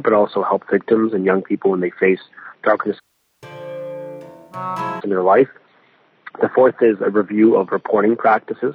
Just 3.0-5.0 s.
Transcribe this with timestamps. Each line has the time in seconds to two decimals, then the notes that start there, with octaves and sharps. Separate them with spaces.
3.43 D3 F3
4.21 E2
4.54 C3 F#3
4.76 F3 F#3 G#3 E4